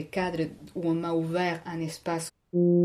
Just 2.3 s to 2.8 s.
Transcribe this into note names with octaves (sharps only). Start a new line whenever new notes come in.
F3